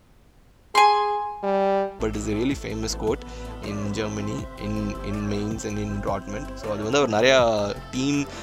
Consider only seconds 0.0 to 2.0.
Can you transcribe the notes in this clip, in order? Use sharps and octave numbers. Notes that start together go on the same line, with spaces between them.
G#4 G#5 C6
G3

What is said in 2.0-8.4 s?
But is really famous quote in Germany in in Mainz and in Dortmund so அது வந்து அவர் நிறையா டீம்